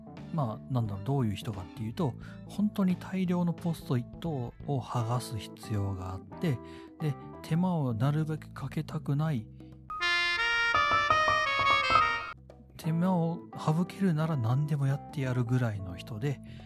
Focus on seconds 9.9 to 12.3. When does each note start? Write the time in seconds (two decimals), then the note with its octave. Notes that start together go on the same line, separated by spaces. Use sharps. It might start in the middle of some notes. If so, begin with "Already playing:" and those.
Already playing: D#6
10.01 F4
10.38 A#4
10.74 D5 D#6
10.91 E6
11.10 D#5 D#6
11.28 D6
11.46 C#5
11.59 C#6
11.65 C#5
11.70 D6
11.83 C5
11.90 E6
11.95 D#6
12.01 A#4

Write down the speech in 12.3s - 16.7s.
手間を省けるなら何でもやってやるぐらいの人で、